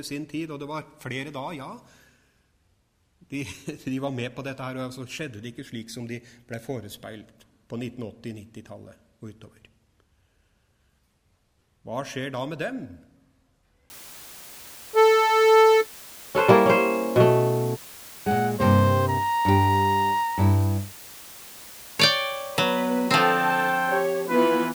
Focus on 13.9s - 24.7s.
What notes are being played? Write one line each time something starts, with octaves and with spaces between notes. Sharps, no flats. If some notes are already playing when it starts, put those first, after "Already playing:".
A4
C#4 A4 B4 C5
G3 A#3 E4
C#4 C5
B2 A3
A#2 G#3 F#5
G2 C3 A#3 C5
A#5
G2 G4
G2 E4
C#5 D5 G5
F#3 B3 B4
D3 F3 C4 A4 C5 G5 A5
G4 C#5
E3 B3 F4 B4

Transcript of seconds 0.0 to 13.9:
i sin tid, og det var flere da, ja. De, de, var med på dette, her, og så skjedde det ikke slik som de ble forespeilt på 1980-90-tallet og utover. Hva skjer da med dem?